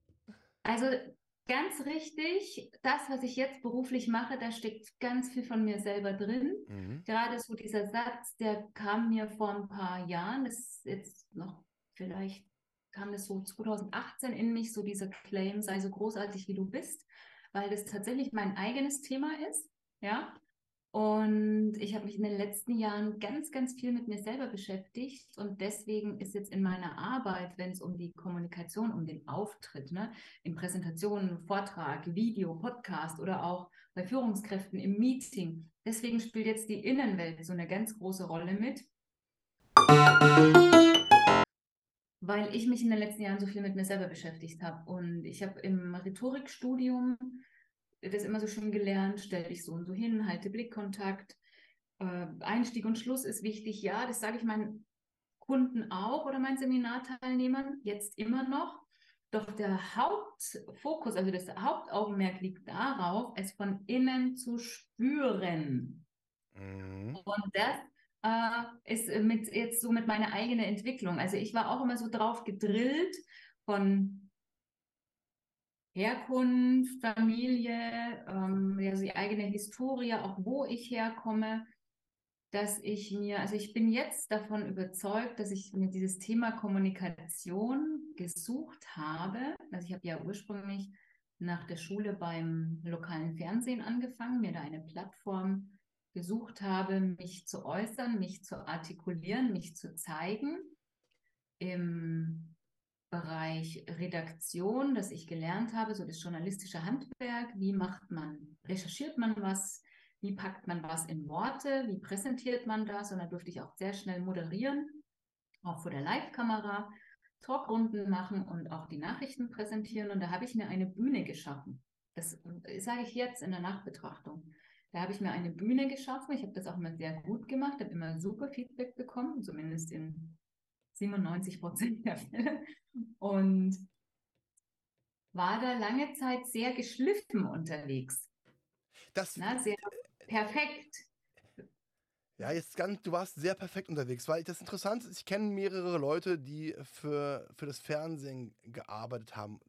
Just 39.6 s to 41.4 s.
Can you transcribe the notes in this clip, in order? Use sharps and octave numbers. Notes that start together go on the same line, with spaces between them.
D6
D3
F6
D3
D#3
F4
E4
F#7
G#5
F1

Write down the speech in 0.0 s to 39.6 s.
also Ganz richtig. Das, was ich jetzt beruflich mache, da steckt ganz viel von mir selber drin. Mhm. Gerade so dieser Satz, der kam mir vor ein paar Jahren, das ist jetzt noch vielleicht kam das so 2018 in mich, so dieser Claim, sei so großartig wie du bist, weil das tatsächlich mein eigenes Thema ist. Ja, und ich habe mich in den letzten Jahren ganz, ganz viel mit mir selber beschäftigt. Und deswegen ist jetzt in meiner Arbeit, wenn es um die Kommunikation, um den Auftritt, ne, in Präsentationen, Vortrag, Video, Podcast oder auch bei Führungskräften im Meeting, deswegen spielt jetzt die Innenwelt so eine ganz große Rolle mit,